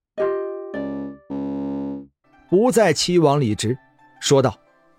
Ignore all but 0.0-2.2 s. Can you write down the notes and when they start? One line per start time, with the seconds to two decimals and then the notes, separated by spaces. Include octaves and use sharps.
0.18 F4 G4 D#5
0.74 C#2 D5
1.30 C#2